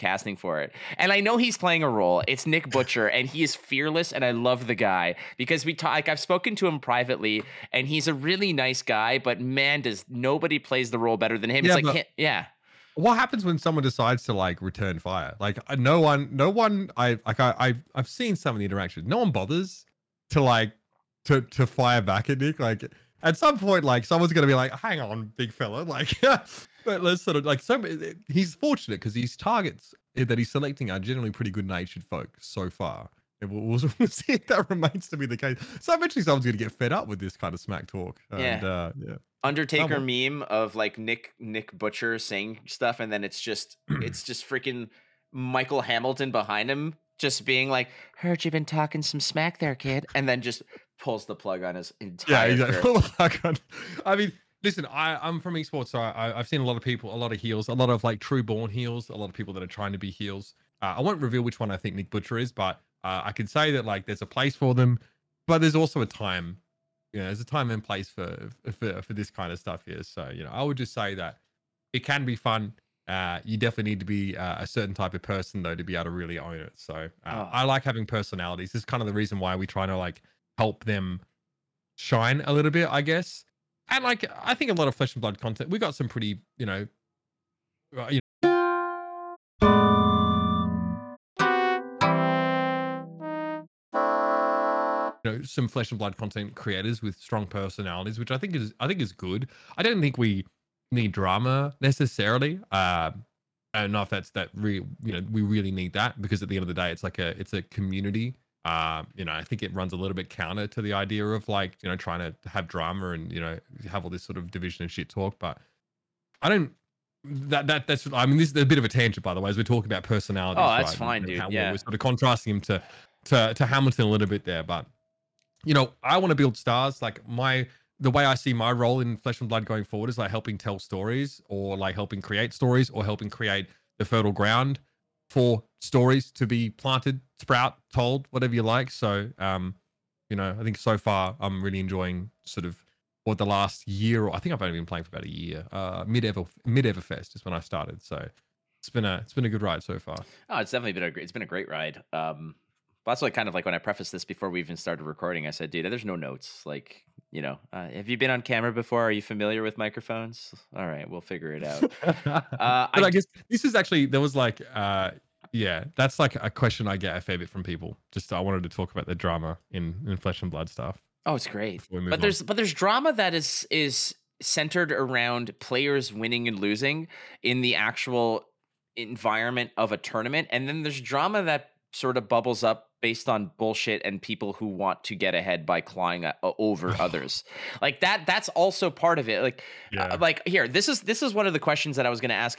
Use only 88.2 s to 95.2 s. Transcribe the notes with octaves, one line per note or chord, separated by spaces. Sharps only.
F4 G5
F2 A2 G#3 B3 D5 C6 D6
B3 C4 F#4 G4
E3 G3 C4 E4
D#4
A3 C4 D4 E4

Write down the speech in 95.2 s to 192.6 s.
know, some flesh and blood content creators with strong personalities, which I think is I think is good. I don't think we need drama necessarily. Um, I don't know if that's that real. You know, we really need that because at the end of the day, it's like a it's a community. Um, you know, I think it runs a little bit counter to the idea of like you know trying to have drama and you know have all this sort of division and shit talk. But I don't. That that that's. I mean, this is a bit of a tangent, by the way, as we're talking about personality. Oh, that's right, fine, and dude, how yeah. we're sort of contrasting him to to to Hamilton a little bit there, but you know, I want to build stars. Like my the way I see my role in Flesh and Blood going forward is like helping tell stories, or like helping create stories, or helping create the fertile ground for stories to be planted, sprout, told, whatever you like. So, um, you know, I think so far I'm really enjoying sort of what the last year, or I think I've only been playing for about a year. Uh, mid ever mid Everfest is when I started, so it's been a it's been a good ride so far. Oh, it's definitely been a great. It's been a great ride. Um, but that's like kind of like when I prefaced this before we even started recording. I said, "Dude, there's no notes. Like, you know, uh, have you been on camera before? Are you familiar with microphones? All right, we'll figure it out." uh, I but I, d- guess this is actually there was like uh yeah that's like a question I get a fair bit from people. Just I wanted to talk about the drama in in Flesh and Blood stuff. Oh, it's great. Before we move But on. there's but there's drama that is is centered around players winning and losing in the actual environment of a tournament, and then there's drama that sort of bubbles up based on bullshit and people who want to get ahead by clawing uh, over others. Like that that's also part of it. Like uh, like here, this is this is one of the questions that I was going to ask